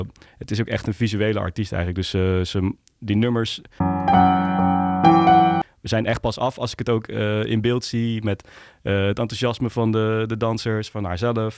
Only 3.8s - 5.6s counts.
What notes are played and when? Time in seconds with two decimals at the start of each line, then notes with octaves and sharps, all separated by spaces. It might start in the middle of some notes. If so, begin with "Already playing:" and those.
Already playing: F#2 E3
4.08 G5
4.13 F#2 F#5
4.58 F#2
5.04 E3 G5
5.27 F#5